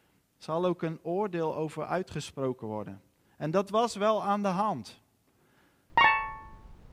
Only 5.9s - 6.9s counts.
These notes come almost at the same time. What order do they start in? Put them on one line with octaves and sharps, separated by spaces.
A#5 C#6 A5